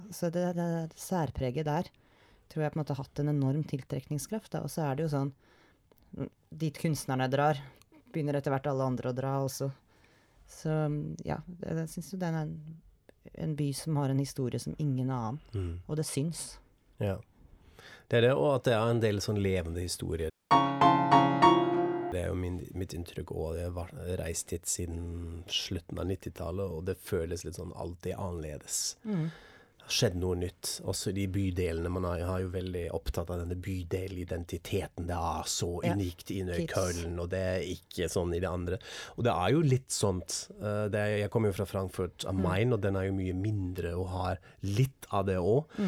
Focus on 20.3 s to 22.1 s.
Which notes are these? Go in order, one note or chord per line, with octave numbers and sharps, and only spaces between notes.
C#3 A#5 C#6
C#3 A5 C6
C#3 A#5 C#6
F3 A#5 C#6
F3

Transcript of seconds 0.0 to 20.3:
Så det, det, det særpreget der tror jeg på en måte har hatt en enorm tiltrekningskraft. Da. Og så er det jo sånn Dit kunstnerne drar, begynner etter hvert alle andre å dra også. Så ja, jeg, syns jo den er en, en by som har en historie som ingen annen. Mm. Og det syns. Ja. Det er det, og at det er en del sånn levende historier.